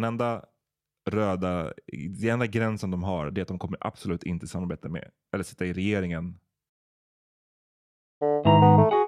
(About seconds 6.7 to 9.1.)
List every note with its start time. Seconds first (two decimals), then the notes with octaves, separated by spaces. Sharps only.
8.22 D3
8.45 G#2 D#3 E3 A#5
8.62 B3
8.78 A3
8.91 F#4 G#4 F#5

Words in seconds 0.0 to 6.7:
enda röda, den enda gränsen de har, det är att de kommer absolut inte samarbeta med, eller sitta i regeringen,